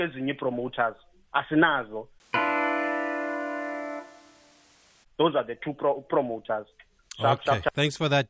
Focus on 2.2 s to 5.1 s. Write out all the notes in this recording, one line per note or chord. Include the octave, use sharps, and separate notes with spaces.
D4 E4 F4 B4